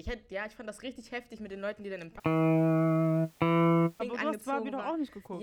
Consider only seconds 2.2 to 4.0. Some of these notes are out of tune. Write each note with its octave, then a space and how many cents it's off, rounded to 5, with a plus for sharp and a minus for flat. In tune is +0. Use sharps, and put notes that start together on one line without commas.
E3 -40
E3 +25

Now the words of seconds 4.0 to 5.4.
Aber du hast angezogen Barbie doch waren. auch nicht geguckt.